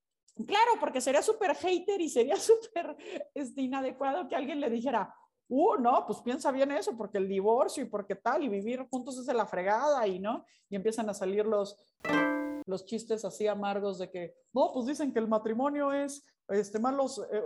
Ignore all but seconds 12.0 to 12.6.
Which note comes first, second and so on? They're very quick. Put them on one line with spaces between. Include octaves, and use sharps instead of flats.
E5 D4 C5 E4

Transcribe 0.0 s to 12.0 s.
Claro, porque sería súper hater y sería súper este, inadecuado que alguien le dijera, uh, no, pues piensa bien eso, porque el divorcio y porque tal, y vivir juntos es de la fregada, y no, y empiezan a salir los,